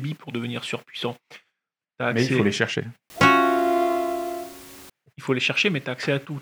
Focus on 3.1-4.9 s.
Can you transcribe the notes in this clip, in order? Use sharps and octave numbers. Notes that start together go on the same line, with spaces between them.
C#4 F4 F#4 E5